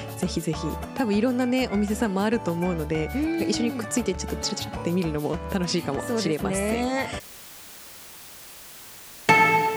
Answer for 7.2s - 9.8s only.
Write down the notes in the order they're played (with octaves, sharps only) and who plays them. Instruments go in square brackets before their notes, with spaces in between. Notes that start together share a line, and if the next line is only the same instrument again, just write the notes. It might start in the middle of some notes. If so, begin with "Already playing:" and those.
[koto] A4